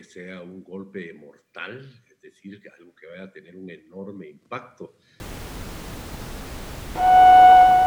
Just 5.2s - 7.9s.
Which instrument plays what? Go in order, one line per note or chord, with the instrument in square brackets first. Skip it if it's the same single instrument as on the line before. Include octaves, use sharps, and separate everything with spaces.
[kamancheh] F#5